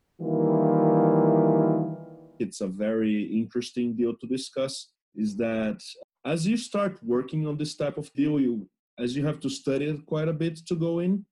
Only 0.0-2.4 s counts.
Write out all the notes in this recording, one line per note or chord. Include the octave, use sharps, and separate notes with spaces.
D#3 E3 G3 A#3 E4 F4